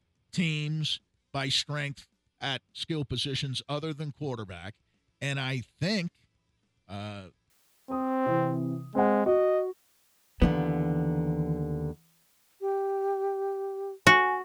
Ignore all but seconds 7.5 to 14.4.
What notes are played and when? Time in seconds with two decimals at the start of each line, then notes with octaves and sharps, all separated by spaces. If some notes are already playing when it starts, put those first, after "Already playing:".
7.90 C4 C5 D#6
8.26 C3 E3
8.95 G#3 C4 F#5
9.26 F#4 D#5
10.42 D#2 D3 E3 B3
12.61 G4
14.07 F#4 G#5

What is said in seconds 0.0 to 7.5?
teams by strength at skill positions other than quarterback. And I think, uh,